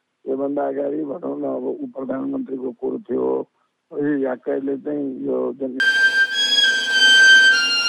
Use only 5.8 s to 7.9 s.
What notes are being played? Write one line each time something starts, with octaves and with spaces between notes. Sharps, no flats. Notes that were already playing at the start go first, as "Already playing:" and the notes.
Already playing: G6
G#6
G6
G6
F6